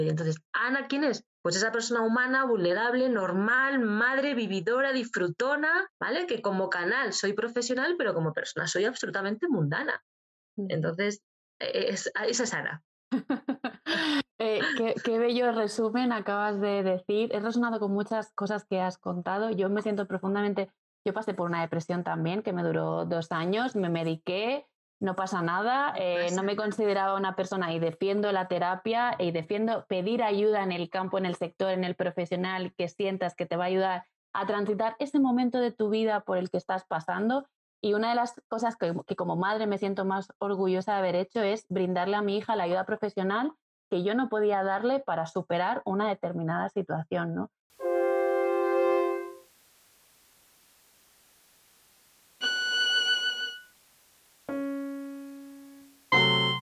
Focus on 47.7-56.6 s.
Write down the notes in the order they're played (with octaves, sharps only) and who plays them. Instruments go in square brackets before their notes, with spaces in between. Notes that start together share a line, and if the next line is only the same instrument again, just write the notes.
[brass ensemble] F4 G4 C5
[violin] F#6
[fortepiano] C#4
[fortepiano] C3 F#3 A3 [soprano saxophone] C6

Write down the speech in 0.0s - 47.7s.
Entonces, Ana, ¿quién es? Pues esa persona humana, vulnerable, normal, madre, vividora, disfrutona, ¿vale? Que como canal soy profesional, pero como persona soy absolutamente mundana. Mm. Entonces, e-, es, esa es Ana. Eh, qué, bello resumen acabas de decir. He resonado con muchas cosas que has contado. Yo me siento profundamente. Yo pasé por una depresión también que me duró dos años, me mediqué, no pasa nada, eh, no me consideraba una persona y defiendo la terapia y defiendo pedir ayuda en el campo, en el sector, en el profesional que sientas que te va a ayudar a transitar ese momento de tu vida por el que estás pasando. Y una de las cosas que, que como madre me siento más orgullosa de haber hecho es brindarle a mi hija la ayuda profesional que yo no podía darle para superar una determinada situación, ¿no?